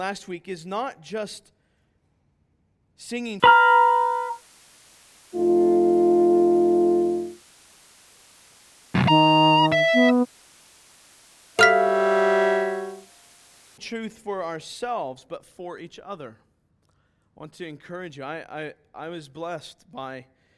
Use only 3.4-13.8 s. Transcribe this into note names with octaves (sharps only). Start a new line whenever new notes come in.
B4 A#5 F6
F2 A3 D#4 F4
C2 F#2
D#3 A#5
E5
B3
G3 F#4 A4 C#5 E5 F5 F6 B6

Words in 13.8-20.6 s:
truth for ourselves, but for each other. I want to encourage you. I, I, I was blessed by,